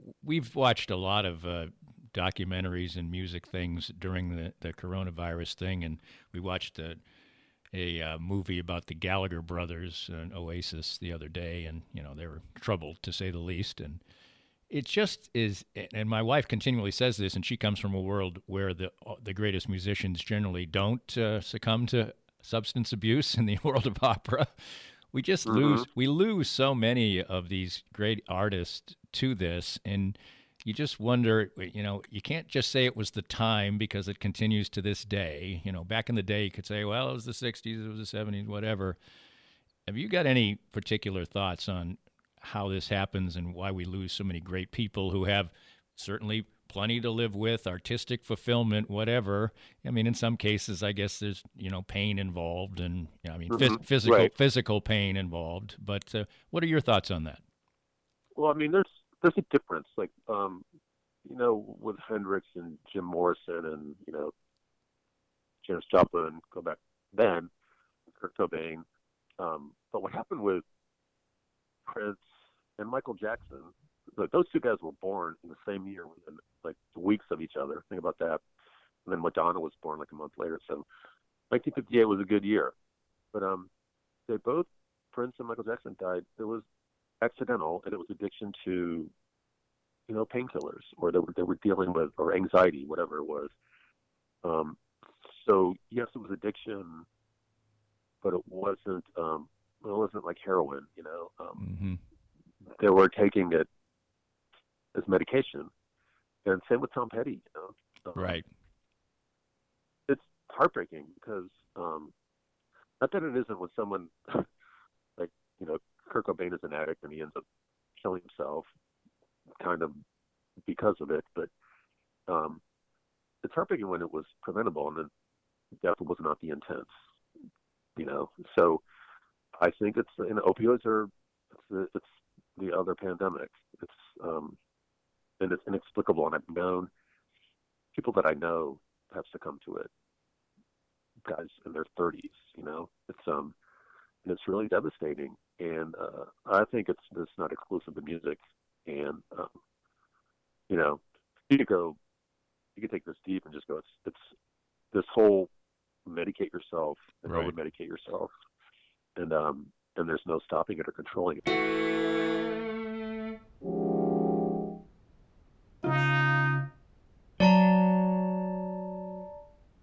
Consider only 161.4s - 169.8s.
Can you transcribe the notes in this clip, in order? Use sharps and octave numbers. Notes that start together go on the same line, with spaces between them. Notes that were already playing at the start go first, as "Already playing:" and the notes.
E3 A3 F#4
D#3 F3 G#3 C#4 F#4 G4
C#3 D#4 F4
F#3 D5 A5 A#5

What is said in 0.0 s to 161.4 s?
we've watched a lot of uh, documentaries and music things during the the coronavirus thing, and we watched a a uh, movie about the Gallagher brothers, uh, Oasis, the other day, and you know they were troubled to say the least, and it just is and my wife continually says this and she comes from a world where the the greatest musicians generally don't uh, succumb to substance abuse in the world of opera. We just lose we lose so many of these great artists to this. And you just wonder you know you can't just say it was the time because it continues to this day you know back in the day you could say well it was the 60s it was the 70s whatever have you got any particular thoughts on how this happens and why we lose so many great people who have certainly plenty to live with, artistic fulfillment, whatever. I mean, in some cases, I guess there's you know pain involved, and you know, I mean phys- Mhm. physical Right. physical pain involved. But uh, what are your thoughts on that? Well, I mean, there's there's a difference, like um, you know, with Hendrix and Jim Morrison and you know, Janis Joplin, go back then, Kurt Cobain. Um, but what happened with Prince and Michael Jackson? Like those two guys were born in the same year, within like weeks of each other. Think about that. And then Madonna was born like a month later. So 1958 was a good year. But um, they both, Prince and Michael Jackson, died. There was accidental, and it was addiction to, you know, painkillers, or they were they were dealing with or anxiety, whatever it was. Um, so yes, it was addiction, but it wasn't. Um, it wasn't like heroin, you know. Um, hmm they were taking it as medication, and same with Tom Petty. You know, Um, Right. It's heartbreaking because um, not that it isn't when someone like you know Kurt Cobain is an addict and he ends up killing himself, kind of because of it, but um, it's heartbreaking when it was preventable and then death was not the intent. You know, so I think it's know opioids are it's the, it's the other pandemic. It's um, and it's inexplicable, and I've known people that I know have succumbed to it. Guys in their 30s, you know, it's um, and it's really devastating. And uh, I think it's it's not exclusive to music, and um, you know, you could go you could take this deep and just go. It's it's this whole medicate yourself and Right. over medicate yourself, and um and there's no stopping it or controlling